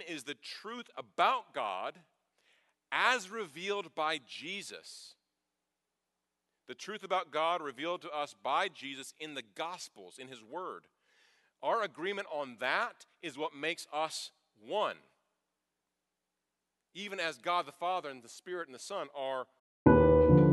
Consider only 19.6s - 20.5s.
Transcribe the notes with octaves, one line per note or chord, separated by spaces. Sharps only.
D#2 B4
D3 F3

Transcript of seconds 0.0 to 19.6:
is the truth about God as revealed by Jesus. The truth about God revealed to us by Jesus in the Gospels, in His Word. Our agreement on that is what makes us one. Even as God the Father and the Spirit and the Son are